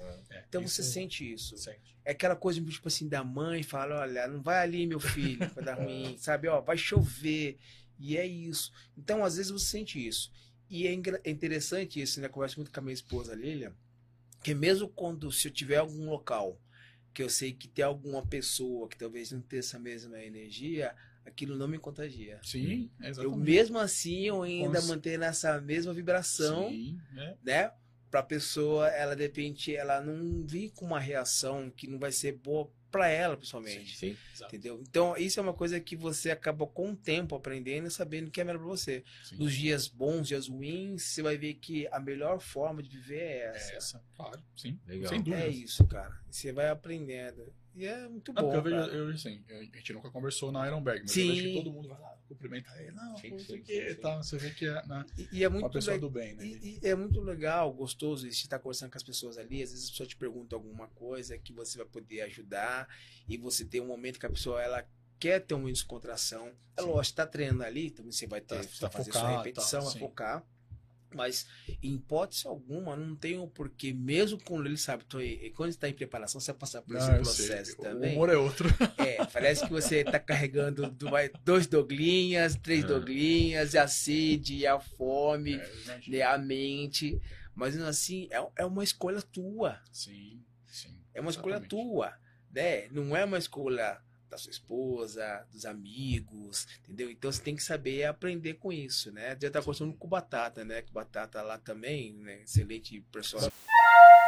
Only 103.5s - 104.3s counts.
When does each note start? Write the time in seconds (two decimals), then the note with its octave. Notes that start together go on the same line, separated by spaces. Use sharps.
103.68 A5
103.73 A#5
103.79 F5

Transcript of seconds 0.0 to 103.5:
É, Então isso você sente isso. sente. É aquela coisa, tipo assim, da mãe fala, olha, não vai ali, meu filho, vai dar ruim, sabe? Ó, vai chover. E é isso. Então, às vezes, você sente isso. E é, é interessante isso, né? Eu converso muito com a minha esposa, Lilia, que mesmo quando, se eu tiver algum local que eu sei que tem alguma pessoa que talvez não tenha essa mesma energia, aquilo não me contagia. Sim, Eu exatamente. mesmo assim, eu ainda Cons- manter nessa mesma vibração Sim, é. né? Pra pessoa, ela de repente, ela não vir com uma reação que não vai ser boa pra ela, pessoalmente. Sim. Exato. Entendeu? Então, isso é uma coisa que você acaba com o tempo aprendendo e sabendo que é melhor pra você. Sim. Nos dias bons, dias ruins, você vai ver que a melhor forma de viver é É essa. essa, claro, sim. Legal. Sem dúvida. É isso, cara. Você vai aprendendo. E é muito bom. eu vejo, eu, assim, a gente nunca conversou na Ironberg, mas Sim. eu vejo que todo mundo vai lá, cumprimenta ele, não, Sim, não sei sim, o que, sim, sim. tá, você vê que é né, E, e é uma muito pessoa legal. do bem, né? E, e é muito legal, gostoso isso, estar conversando com as pessoas ali. Às vezes a pessoa te pergunta alguma coisa que você vai poder ajudar e você tem um momento que a pessoa ela quer ter uma descontração. É lógico, tá treinando ali, então você vai ter Tá- que tá fazer focado, sua repetição, tá, sim. focar. Mas, em hipótese alguma, não tem o porquê, mesmo quando ele sabe, tô, e quando está em preparação, você vai passar por esse Não, eu sei, processo O também. humor é outro. É, parece que você tá carregando dois doglinhas, três Ah. doglinhas, e a sede, e a fome, É, a mente. Mas assim, é, é uma escolha tua. Sim, sim. É uma escolha exatamente. tua. Né? Não é uma escolha da sua esposa, dos amigos, entendeu? Então você tem que saber aprender com isso, né? Já tá conversando com o Batata, né? Que o Batata lá também, né? Excelente personal.